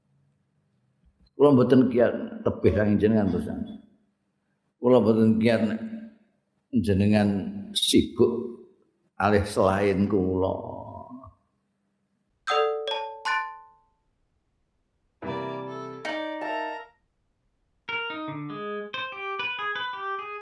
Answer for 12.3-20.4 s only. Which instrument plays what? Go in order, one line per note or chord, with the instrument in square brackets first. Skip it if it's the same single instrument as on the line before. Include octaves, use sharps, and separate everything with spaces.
[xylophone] A4 D5 F#5 D#6 E6 G6
C#5 A5
A5 C6 F#6 A6 D7
[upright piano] C3 E3 G3 [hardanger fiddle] A#3 D5
[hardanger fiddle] A4
[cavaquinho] D#4 [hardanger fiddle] D5 [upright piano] C#7 F#7
[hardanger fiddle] A#4 A#5 [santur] E5 F5 A5
[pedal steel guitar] A#4
D#4
D3
G#3
C5
G4
B4
G#4
B4
G4
G#4